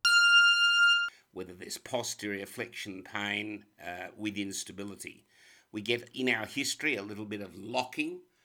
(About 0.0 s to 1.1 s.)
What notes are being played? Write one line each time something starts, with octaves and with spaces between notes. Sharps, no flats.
F6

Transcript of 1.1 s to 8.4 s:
whether there's posterior flexion pain uh, with instability. We get in our history a little bit of locking,